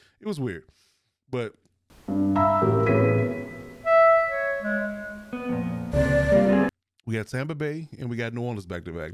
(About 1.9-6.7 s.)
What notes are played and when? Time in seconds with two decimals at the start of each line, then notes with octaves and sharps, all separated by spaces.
2.08 G2
2.35 E5 F5 A#5 B5 E6
2.62 A1 F#4 G4 A#4
2.86 A1 B3 G#4 C#5 B6 D#7
3.86 E5
4.25 C#5
4.62 G#3
5.33 B3
5.49 F2 A#2
5.93 C#2 C3 D5
6.32 G3 A#3 F4
6.49 B3 C4 G#4